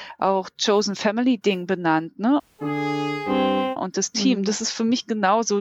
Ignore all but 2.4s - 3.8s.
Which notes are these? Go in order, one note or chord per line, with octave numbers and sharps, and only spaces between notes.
D3 G#4
G2 C4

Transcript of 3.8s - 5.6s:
Und das Team, mhm. das ist für mich genauso.